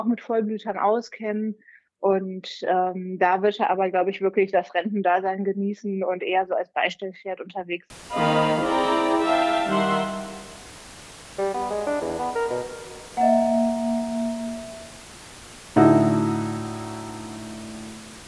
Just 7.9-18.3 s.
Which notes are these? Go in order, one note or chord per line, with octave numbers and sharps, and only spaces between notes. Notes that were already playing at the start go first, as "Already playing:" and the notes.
D#3 A#3 C4 D#5 F5 B5
C4 E4 G#4 D5 G5 A#5
E5 F5 G5 A5
D#3 G3 E5 F#5 C6
G3
B3
G#3
D4
E2
B3
A#4
B2
A#3 D#5 E5 F#5
A2 D3 D#4 E4 F#4